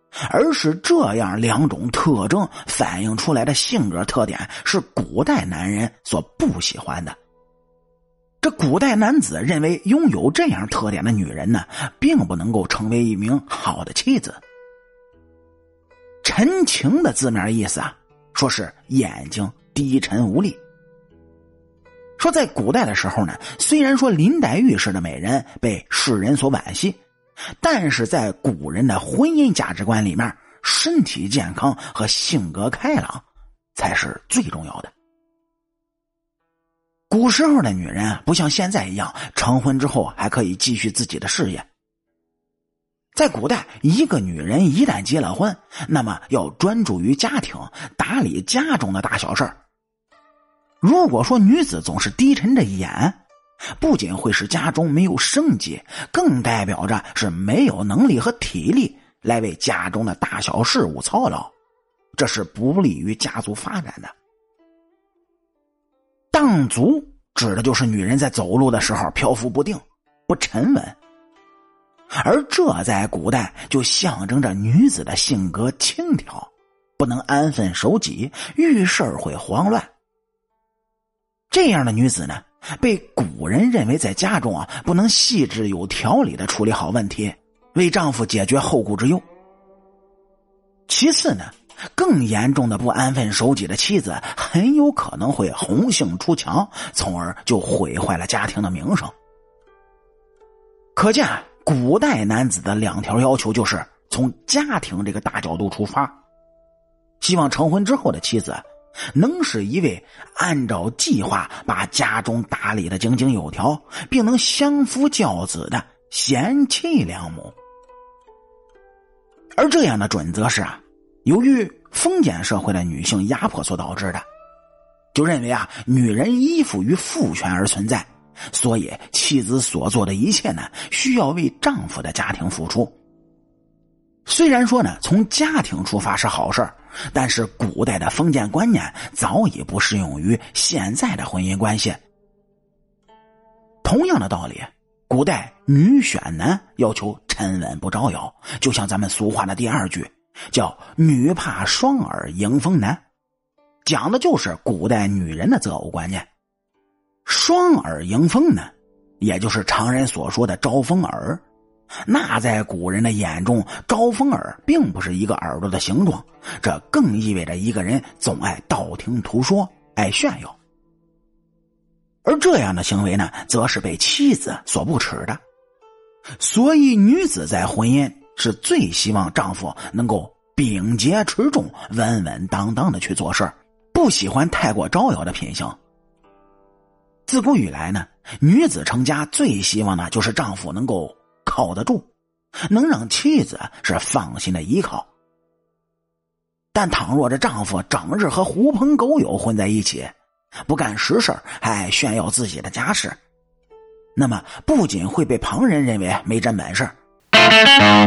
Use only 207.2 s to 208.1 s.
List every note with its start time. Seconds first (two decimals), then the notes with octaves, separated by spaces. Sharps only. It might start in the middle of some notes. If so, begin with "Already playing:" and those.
207.34 A3 F4
207.51 A3
207.66 C#4
207.80 G#2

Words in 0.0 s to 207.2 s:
而是这样两种特征反映出来的性格特点是古代男人所不喜欢的。这古代男子认为，拥有这样特点的女人呢，并不能够成为一名好的妻子。陈情的字面意思啊，说是眼睛低沉无力。说在古代的时候呢，虽然说林黛玉式的美人被世人所惋惜，但是在古人的婚姻价值观里面，身体健康和性格开朗才是最重要的。古时候的女人不像现在一样，成婚之后还可以继续自己的事业。在古代，一个女人一旦结了婚，那么要专注于家庭，打理家中的大小事如果说女子总是低沉着眼，不仅会使家中没有生机，更代表着是没有能力和体力来为家中的大小事务操劳，这是不利于家族发展的。荡族指的就是女人在走路的时候漂浮不定，不沉稳。而这在古代就象征着女子的性格轻佻，不能安分守己，遇事会慌乱。这样的女子呢，被古人认为在家中啊不能细致有条理的处理好问题，为丈夫解决后顾之忧。其次呢，更严重的不安分守己的妻子，很有可能会红杏出墙，从而就毁坏了家庭的名声。可见。古代男子的两条要求就是从家庭这个大角度出发，希望成婚之后的妻子能是一位按照计划把家中打理的井井有条，并能相夫教子的贤妻良母。而这样的准则是啊，由于封建社会的女性压迫所导致的，就认为啊，女人依附于父权而存在。所以，妻子所做的一切呢，需要为丈夫的家庭付出。虽然说呢，从家庭出发是好事但是古代的封建观念早已不适用于现在的婚姻关系。同样的道理，古代女选男要求沉稳不招摇，就像咱们俗话的第二句，叫“女怕双耳迎风男”，讲的就是古代女人的择偶观念。双耳迎风呢，也就是常人所说的招风耳。那在古人的眼中，招风耳并不是一个耳朵的形状，这更意味着一个人总爱道听途说，爱炫耀。而这样的行为呢，则是被妻子所不耻的。所以，女子在婚姻是最希望丈夫能够秉节持重、稳稳当当的去做事不喜欢太过招摇的品行。自古以来呢，女子成家最希望的就是丈夫能够靠得住，能让妻子是放心的依靠。但倘若这丈夫整日和狐朋狗友混在一起，不干实事还炫耀自己的家世，那么不仅会被旁人认为没真本事，